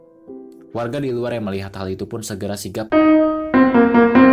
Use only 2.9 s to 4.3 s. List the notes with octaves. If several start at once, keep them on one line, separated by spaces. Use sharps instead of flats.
D#4
C4
A#3
A#3
C4